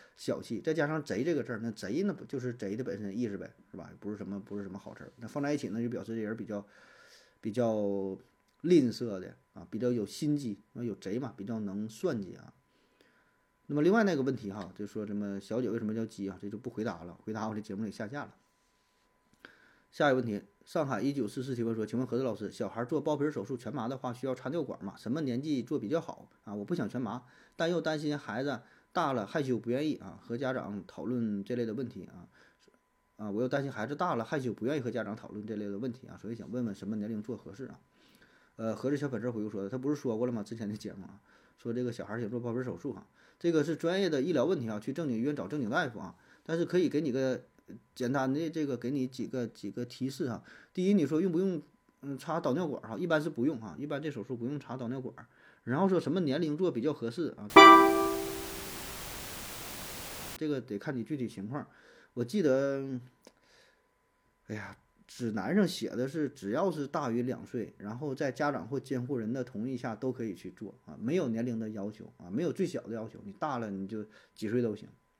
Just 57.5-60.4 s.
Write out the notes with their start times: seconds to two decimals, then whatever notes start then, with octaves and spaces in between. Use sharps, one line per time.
57.56 E4 G4 B5 D6